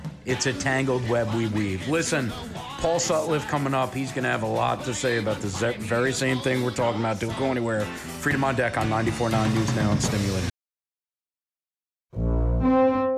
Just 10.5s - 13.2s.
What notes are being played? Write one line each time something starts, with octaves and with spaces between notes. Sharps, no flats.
A#1
C4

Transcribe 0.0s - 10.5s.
it's a tangled web we weave. Listen, Paul Sutliff coming up. He's going to have a lot to say about the very same thing we're talking about. Don't go anywhere. Freedom on deck on 94.9 News Now and Stimulating.